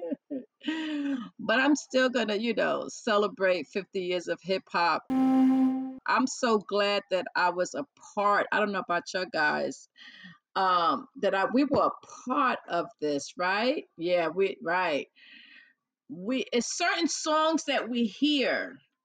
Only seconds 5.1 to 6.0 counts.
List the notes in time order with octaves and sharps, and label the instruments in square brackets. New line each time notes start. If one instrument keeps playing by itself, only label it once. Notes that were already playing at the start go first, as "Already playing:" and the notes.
Already playing: [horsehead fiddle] C4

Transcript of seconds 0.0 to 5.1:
but I'm still gonna, you know, celebrate 50 years of hip hop.